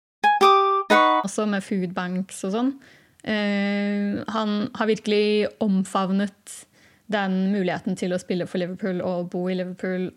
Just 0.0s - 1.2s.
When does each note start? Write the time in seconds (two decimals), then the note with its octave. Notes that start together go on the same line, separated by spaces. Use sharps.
0.24 G#5
0.41 G4 D6 D#6
0.90 D#4 B4 F#5 C#6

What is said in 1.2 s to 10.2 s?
også, med foodbanks og sånn. Uh, han har virkelig omfavnet den muligheten til å spille for Liverpool og bo i Liverpool